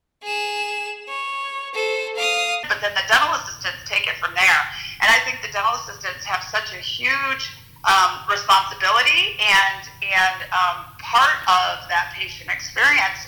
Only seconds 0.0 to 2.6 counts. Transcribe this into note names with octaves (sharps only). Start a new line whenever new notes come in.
G#4 E7
C#5
A4 C5
F5 D#6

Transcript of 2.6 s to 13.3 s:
But then the dental assistants take it from there. And I think the dental assistants have such a huge um, responsibility and and um, part of that patient experience.